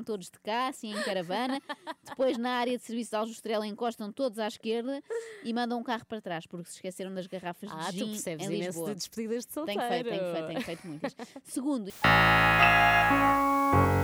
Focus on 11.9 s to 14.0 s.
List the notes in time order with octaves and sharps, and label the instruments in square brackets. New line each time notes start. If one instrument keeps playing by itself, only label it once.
[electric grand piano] A1 [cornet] G#5
[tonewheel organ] F5 [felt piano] D#6 B6 E7
[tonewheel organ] C#4
[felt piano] F#1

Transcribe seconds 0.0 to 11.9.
todos de cá, assim em caravana. Depois, na área de serviço de Aljustrela, encostam todos à esquerda e mandam um carro para trás, porque se esqueceram das garrafas Ah, de tu gin percebes em Lisboa. de despedidas de Tenho feito, tenho solteiro. feito, tenho feito muitas. Segundo,